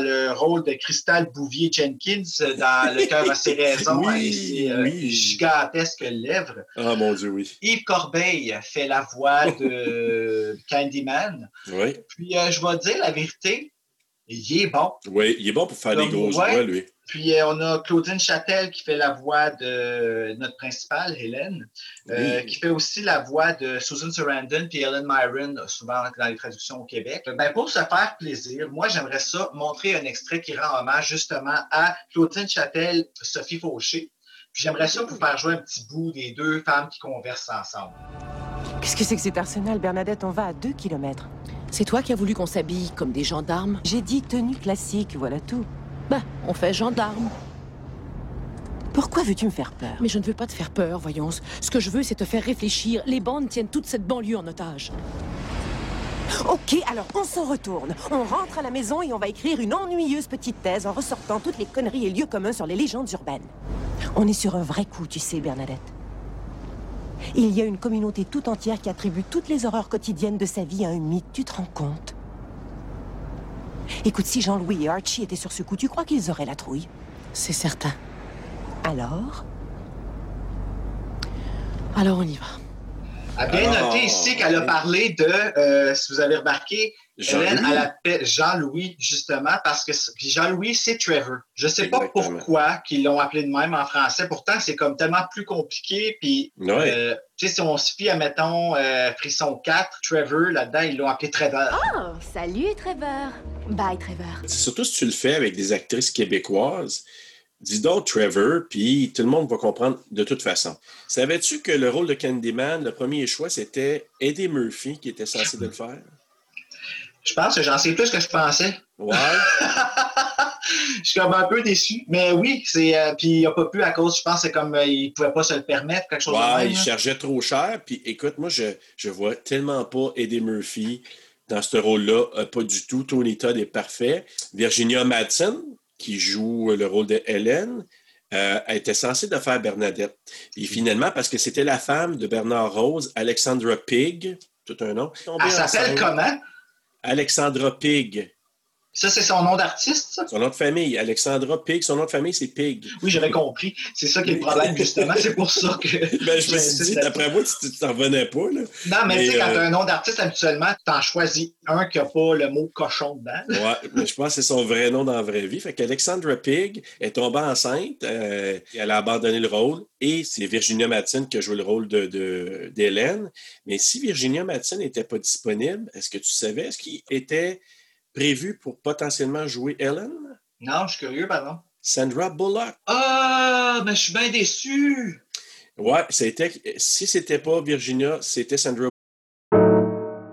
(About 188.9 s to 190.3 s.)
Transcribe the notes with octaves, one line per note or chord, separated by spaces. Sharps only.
A2 F#3 A3 D#4